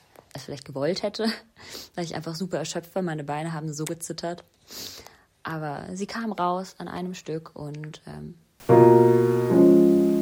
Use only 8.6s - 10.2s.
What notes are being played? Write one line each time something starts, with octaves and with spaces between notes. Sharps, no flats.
B2 A#3 F4
F3 G#3 C#4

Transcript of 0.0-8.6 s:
es vielleicht gewollt hätte, weil ich einfach super erschöpft war. Meine Beine haben so gezittert. Aber sie kam raus an einem Stück und ähm,